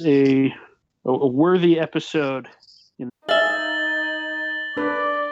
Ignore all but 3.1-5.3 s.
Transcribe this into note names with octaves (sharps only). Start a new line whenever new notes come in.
D#4 G#4 E5 F5 A6 F#7 G7
D4 B4 D5